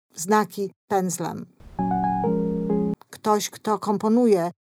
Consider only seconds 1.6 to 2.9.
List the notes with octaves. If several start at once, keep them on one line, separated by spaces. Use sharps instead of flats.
A#2 F#3 C#4 G#5
F#5
G#5
F3 G#3 C#4 A#4
F3 G#3 C#4 G#4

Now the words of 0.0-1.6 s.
znaki pędzlem.